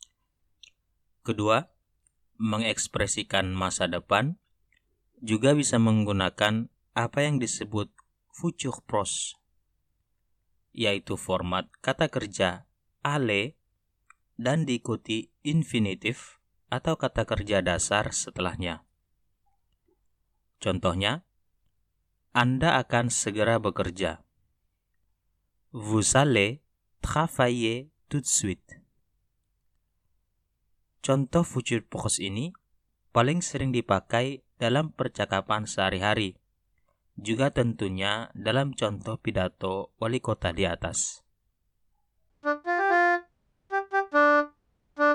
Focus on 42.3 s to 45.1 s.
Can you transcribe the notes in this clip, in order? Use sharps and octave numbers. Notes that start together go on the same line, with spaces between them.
D4
F4
G4
F4
G4
G4
D4
D4